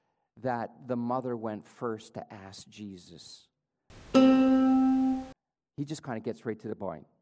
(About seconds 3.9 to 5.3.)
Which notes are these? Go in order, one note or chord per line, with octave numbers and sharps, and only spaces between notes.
C4